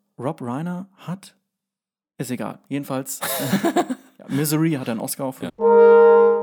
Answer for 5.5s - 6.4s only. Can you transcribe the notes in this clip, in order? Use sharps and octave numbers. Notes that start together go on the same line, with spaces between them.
G#3 A#4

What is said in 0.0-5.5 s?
Rob Reiner hat, ist egal, jedenfalls, ja, Misery hat einen Oscar auch für Ja.